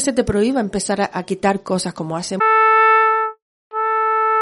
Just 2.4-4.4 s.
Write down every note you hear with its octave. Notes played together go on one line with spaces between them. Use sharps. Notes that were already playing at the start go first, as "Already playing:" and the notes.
Already playing: A4
A4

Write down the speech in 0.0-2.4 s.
se te prohíba empezar a, quitar cosas como hacen